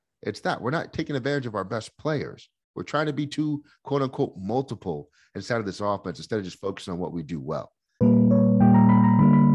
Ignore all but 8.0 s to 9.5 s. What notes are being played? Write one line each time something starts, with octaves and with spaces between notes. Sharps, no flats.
A#2 G3 A#3 B4
C#5
A#2 G3 A#3 G5
A#5
B5
A#5
D3 G3 A#3 B5
B5